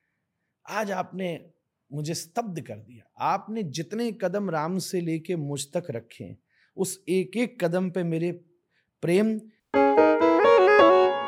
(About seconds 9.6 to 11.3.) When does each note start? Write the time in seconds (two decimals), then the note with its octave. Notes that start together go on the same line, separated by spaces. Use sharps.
9.74 C#4 G#4
9.97 D#4 A#4
10.21 E4 B4
10.39 G#4
10.44 A#4 C#5
10.58 F#4
10.67 G#4
10.79 E4 C#5
10.90 F#4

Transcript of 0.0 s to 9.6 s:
आज आपने मुझे स्तब्ध कर दिया। आपने जितने कदम राम से लेके मुझ तक रखे उस एक एक कदम पे मेरे प्रेम,